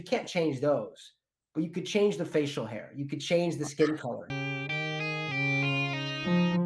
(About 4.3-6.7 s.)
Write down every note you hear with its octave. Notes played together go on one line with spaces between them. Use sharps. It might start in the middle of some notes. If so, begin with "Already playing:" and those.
Already playing: C#3 G4
D#3 G4
G#4
C#3 G4
F4
D#4
F3